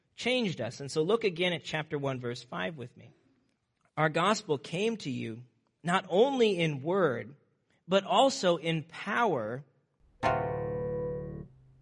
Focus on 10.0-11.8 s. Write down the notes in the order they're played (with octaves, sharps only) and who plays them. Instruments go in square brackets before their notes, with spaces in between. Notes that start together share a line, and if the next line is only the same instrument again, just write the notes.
[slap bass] D1 A2 [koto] C3 F4 F#4 [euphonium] B4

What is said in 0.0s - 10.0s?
changed us. And so look again at chapter 1 verse 5 with me. Our gospel came to you not only in word, but also in power